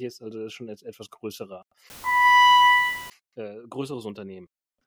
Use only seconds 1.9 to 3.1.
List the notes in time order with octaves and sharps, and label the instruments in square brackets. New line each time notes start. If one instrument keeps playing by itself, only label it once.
[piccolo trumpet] B5